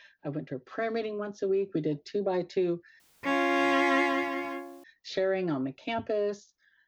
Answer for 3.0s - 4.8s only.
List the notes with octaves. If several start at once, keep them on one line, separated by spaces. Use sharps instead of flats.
C#4 F4